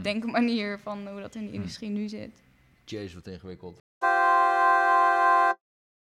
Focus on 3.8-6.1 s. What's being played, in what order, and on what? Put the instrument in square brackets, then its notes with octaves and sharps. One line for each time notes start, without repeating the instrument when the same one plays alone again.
[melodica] F4 G4 C5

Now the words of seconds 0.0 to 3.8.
denkmanier van hoe dat in de industrie nu zit. Jezus, wat ingewikkeld.